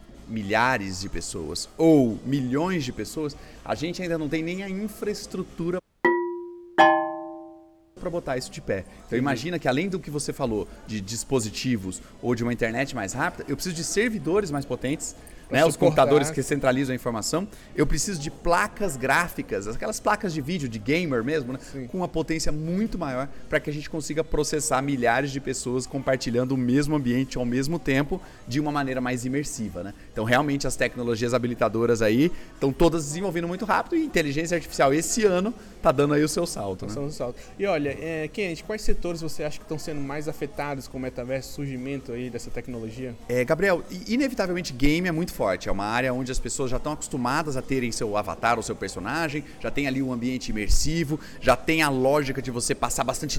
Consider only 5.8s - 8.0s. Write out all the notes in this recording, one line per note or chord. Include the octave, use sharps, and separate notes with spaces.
F4
E4 D#5 G5 A5 C6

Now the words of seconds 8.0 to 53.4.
para botar isso de pé. Então imagina que além do que você falou de dispositivos ou de uma internet mais rápida, eu preciso de servidores mais potentes né, os computadores que centralizam a informação. Eu preciso de placas gráficas, aquelas placas de vídeo de gamer mesmo, né, com uma potência muito maior para que a gente consiga processar milhares de pessoas compartilhando o mesmo ambiente ao mesmo tempo de uma maneira mais imersiva. Né? Então, realmente, as tecnologias habilitadoras aí estão todas desenvolvendo muito rápido e inteligência artificial esse ano está dando aí o seu salto. Né? O salto. E olha, é, Kenneth, quais setores você acha que estão sendo mais afetados com o metaverso, surgimento aí dessa tecnologia? É, Gabriel, inevitavelmente game é muito forte. É uma área onde as pessoas já estão acostumadas a terem seu avatar, o seu personagem, já tem ali um ambiente imersivo, já tem a lógica de você passar bastante